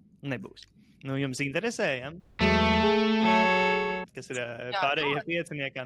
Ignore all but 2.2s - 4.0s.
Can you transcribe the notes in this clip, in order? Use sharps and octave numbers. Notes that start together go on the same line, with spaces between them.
E2 F#3 G#3 A3
G#4
F#3 A4 C#5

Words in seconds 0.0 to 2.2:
nebūs. Nu, jums interesē, ja?